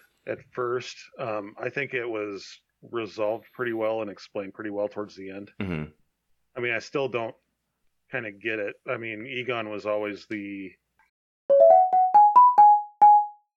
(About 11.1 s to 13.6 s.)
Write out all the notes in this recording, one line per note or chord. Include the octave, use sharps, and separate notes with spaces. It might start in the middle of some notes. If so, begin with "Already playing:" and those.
C#5
E5
F#5
F#5
G#5
B5
G#5
G#5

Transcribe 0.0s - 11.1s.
at first. Um, I think it was resolved pretty well and explained pretty well towards the end. mhm. I mean, I still don't kind of get it. I mean, Egon was always the